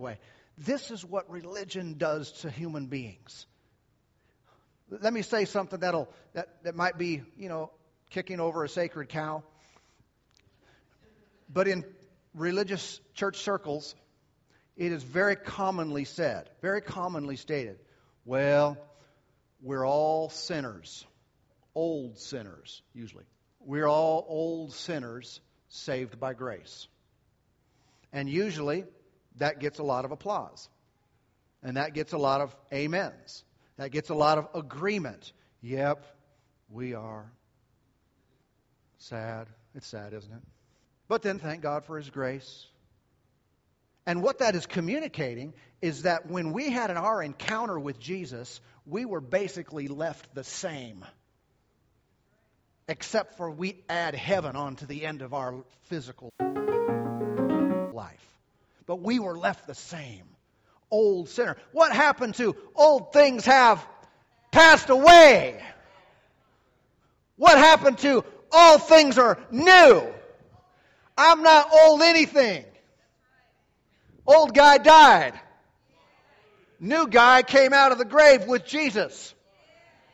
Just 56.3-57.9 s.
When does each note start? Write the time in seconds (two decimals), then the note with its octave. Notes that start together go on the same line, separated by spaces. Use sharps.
56.40 C#3 F#4
56.56 G#3 G#4
56.68 G#4
56.72 G#3 A#4
56.88 A#2
57.05 A#2
57.21 G#3
57.37 F#3 C4
57.49 F#3 D#4
57.59 C#4
57.70 F#3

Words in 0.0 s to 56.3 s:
way. This is what religion does to human beings. Let me say something that'll, that, that might be, you know, kicking over a sacred cow. But in religious church circles, it is very commonly said, very commonly stated, well, we're all sinners, old sinners, usually. We're all old sinners saved by grace. And usually that gets a lot of applause. And that gets a lot of amens. That gets a lot of agreement. Yep, we are. Sad. It's sad, isn't it? But then thank God for His grace. And what that is communicating is that when we had our encounter with Jesus, we were basically left the same. Except for we add heaven on to the end of our physical